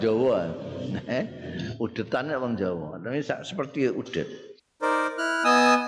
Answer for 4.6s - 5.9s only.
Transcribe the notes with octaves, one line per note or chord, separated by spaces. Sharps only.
D#4 A#4 C5 D5
E4 F6 F#6
B3 D#5 G#5 D#6 E6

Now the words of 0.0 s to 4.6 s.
Jawa. Eh udetan orang Jawa. Tapi seperti udet.